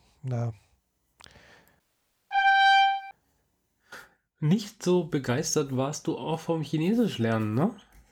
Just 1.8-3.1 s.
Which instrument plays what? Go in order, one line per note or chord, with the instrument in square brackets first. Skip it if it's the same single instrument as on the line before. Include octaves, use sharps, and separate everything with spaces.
[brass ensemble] G5